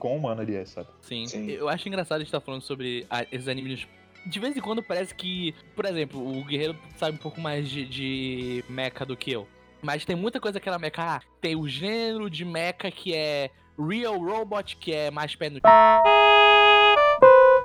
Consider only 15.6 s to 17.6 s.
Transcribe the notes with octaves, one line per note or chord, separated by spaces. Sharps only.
A3 E5 A#5
G#4
D5
B4 C5